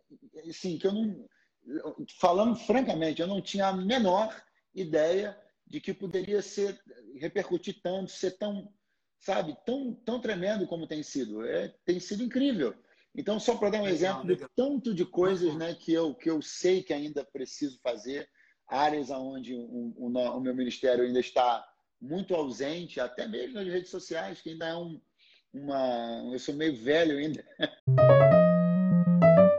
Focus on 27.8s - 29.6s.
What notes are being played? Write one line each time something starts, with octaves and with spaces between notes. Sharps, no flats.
C3
C3 D#5
C#5
C#3 E5
F3 D#5
F#3
F3
F3
E3 E5
F#3 D5